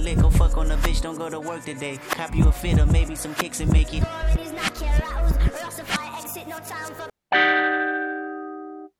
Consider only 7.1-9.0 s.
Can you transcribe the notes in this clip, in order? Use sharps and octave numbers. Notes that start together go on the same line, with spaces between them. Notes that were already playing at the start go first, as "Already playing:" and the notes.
D#4 G4 D5 F#5